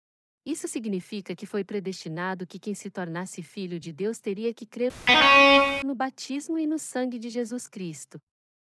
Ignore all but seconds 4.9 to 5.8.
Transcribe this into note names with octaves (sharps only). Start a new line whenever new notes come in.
B3
D#4
C#4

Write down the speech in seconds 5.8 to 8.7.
no batismo e no sangue de Jesus Cristo.